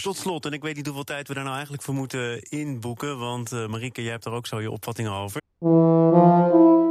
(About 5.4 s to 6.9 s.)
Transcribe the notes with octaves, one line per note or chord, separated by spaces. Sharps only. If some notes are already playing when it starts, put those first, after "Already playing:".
E3
F3
E4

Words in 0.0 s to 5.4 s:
Tot slot, en ik weet niet hoeveel tijd we daar nou eigenlijk voor moeten inboeken. Want uh, Marieke, jij hebt er ook zo je opvattingen over.